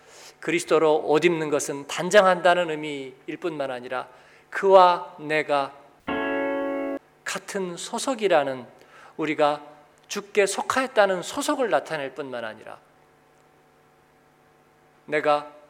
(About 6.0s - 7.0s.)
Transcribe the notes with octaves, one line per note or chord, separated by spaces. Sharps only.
C#4 E4 F#4 A4 C#5